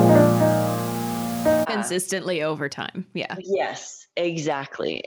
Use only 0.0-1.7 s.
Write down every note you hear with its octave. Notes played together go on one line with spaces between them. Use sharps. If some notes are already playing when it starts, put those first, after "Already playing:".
Already playing: A#2 F3 G#3
D#4
D4
D#4
D#4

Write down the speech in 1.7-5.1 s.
Consistently over time. Yeah. Yes, exactly.